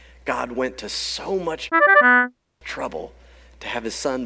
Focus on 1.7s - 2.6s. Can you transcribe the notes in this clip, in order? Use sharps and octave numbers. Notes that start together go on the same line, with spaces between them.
E4
D5
G4
D5
B3